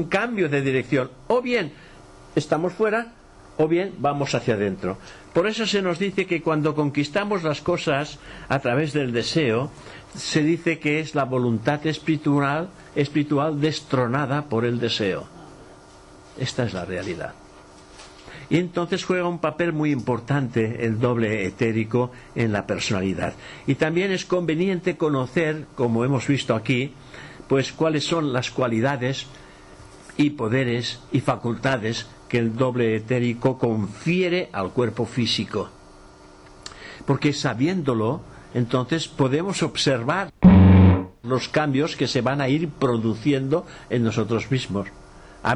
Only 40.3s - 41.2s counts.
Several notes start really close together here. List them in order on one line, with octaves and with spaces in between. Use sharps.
F#3 G#3 F#2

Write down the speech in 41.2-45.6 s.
los cambios que se van a ir produciendo en nosotros mismos a